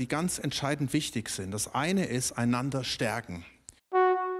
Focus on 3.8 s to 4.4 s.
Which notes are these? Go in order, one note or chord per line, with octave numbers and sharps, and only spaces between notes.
F#4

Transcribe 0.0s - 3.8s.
die ganz entscheidend wichtig sind. Das eine ist einander stärken.